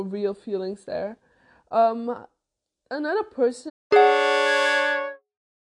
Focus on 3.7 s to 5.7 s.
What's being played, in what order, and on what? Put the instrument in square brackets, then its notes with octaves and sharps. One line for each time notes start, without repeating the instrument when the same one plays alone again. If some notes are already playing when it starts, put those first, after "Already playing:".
[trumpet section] D4 C#5 [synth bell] G#4 F#5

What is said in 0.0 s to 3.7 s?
real feelings there. Um, another person